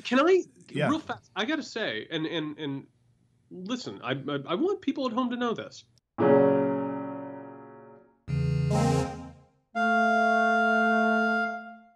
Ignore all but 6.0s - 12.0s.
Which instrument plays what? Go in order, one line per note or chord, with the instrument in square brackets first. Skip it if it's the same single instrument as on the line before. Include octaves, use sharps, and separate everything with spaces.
[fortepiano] A#2 C#3 F#3 C#4
[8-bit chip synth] E2 C#3 E3
[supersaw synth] G#3 A#3 C4
[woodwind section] A3 [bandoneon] F5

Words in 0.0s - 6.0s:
Can I Yeah. real fast? I got to say, and and and listen, I, I I want people at home to know this.